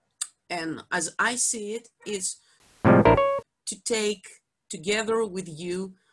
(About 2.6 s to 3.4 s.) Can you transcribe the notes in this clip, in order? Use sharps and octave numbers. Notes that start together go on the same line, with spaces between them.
A2 C3 F3 G3 G#3
A1 D4 E4 A#4 C5
C#5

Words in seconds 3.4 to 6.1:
to take together with you